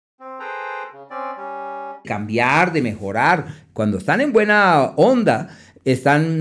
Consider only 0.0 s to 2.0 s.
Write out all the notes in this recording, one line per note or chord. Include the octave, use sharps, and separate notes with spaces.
C4
G#4 A4 B4 C5 G5 A#5
C#3
C4 C#4 D5
G3 C#4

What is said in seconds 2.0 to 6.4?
cambiar, de mejorar, cuando están en buena onda, están